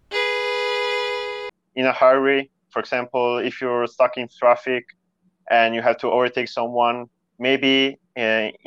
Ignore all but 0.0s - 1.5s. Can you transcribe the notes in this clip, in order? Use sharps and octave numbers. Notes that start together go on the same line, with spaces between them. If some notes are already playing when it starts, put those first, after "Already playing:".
G#4 B4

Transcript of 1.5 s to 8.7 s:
in a hurry. For example if you're stuck in traffic and you have to overtake someone maybe uh,